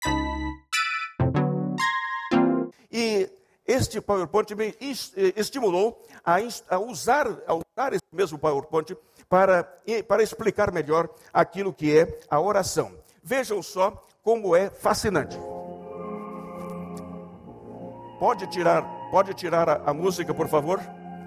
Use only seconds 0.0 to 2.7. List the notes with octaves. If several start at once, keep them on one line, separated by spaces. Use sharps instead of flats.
C#2 D#4 A5 B5 B6
E6 F#6 A6 B6 D7 D#7
F2 A2 C3
D3 F#3 B3
A#5 C6 G#6 A#6
E3 G3 A#3 C4 F4